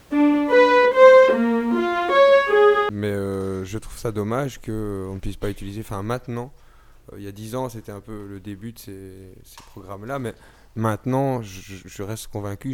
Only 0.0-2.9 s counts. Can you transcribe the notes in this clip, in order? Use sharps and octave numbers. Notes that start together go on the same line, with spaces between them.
D4
B4
C5
A#3
F4
C#5
G#4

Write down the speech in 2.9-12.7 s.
Mais euh, je trouve ça dommage qu'on ne puisse pas utiliser. Enfin, maintenant, il y a 10 ans, c'était un peu le début de ces, ces programmes-là. Mais maintenant, je, je reste convaincu.